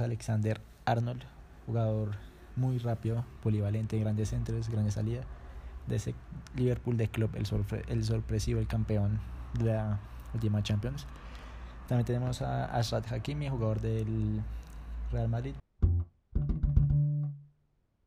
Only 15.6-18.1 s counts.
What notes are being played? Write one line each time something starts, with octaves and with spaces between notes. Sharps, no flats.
F2
D3
D#3
D3
D3
D3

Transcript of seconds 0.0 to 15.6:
Alexander Arnold, jugador muy rápido, polivalente, grandes centros, grandes salidas. De ese Liverpool de club, el, sorpre el sorpresivo, el campeón de la última Champions. También tenemos a Ashraf Hakimi, jugador del Real Madrid,